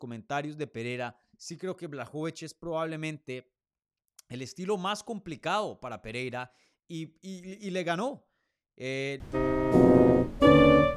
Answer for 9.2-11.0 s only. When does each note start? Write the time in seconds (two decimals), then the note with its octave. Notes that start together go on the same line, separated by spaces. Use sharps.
9.33 C3 D#4
9.72 F#1 B2 F3 F#3 C4
10.41 D#2 D3 C#4 B4 C#5 D5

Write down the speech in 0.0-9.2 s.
comentarios de Pereira. Sí creo que Blachowicz es probablemente el estilo más complicado para Pereira y, le ganó. Eh,